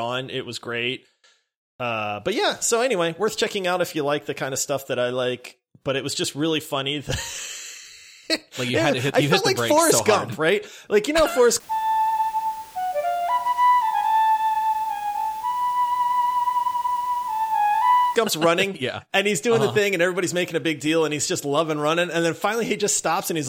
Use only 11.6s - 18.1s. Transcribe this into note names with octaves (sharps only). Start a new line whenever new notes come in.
A5
F#5
D5
F5
B5
B5
B5
A5
G#5
A5
G#5
A5
B5
A5
G#5
A5
B5